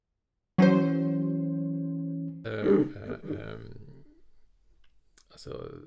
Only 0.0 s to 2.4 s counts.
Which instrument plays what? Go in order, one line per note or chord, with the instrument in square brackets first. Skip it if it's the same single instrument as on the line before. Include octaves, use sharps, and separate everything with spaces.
[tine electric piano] E3 C#4 [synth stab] F#3 C5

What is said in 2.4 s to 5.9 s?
Äh, äh, alltså,